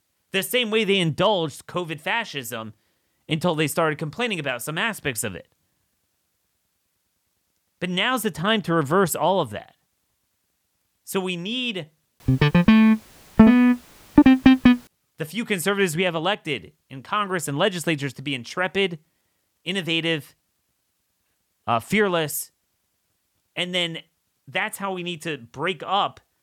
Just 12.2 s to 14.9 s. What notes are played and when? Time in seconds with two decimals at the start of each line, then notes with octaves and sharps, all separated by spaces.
12.28 C3
12.41 D3
12.55 F3
12.68 A3
13.39 A3
13.47 B3
14.18 D4
14.26 C4
14.46 C4
14.65 B3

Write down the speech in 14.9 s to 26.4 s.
the few conservatives we have elected in Congress and legislatures to be intrepid, innovative, uh, fearless. And then that's how we need to break up